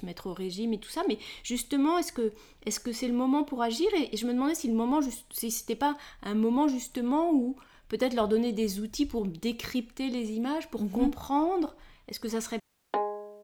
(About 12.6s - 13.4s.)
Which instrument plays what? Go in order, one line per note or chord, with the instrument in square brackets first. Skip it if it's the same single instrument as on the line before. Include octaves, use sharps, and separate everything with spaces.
[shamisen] G#3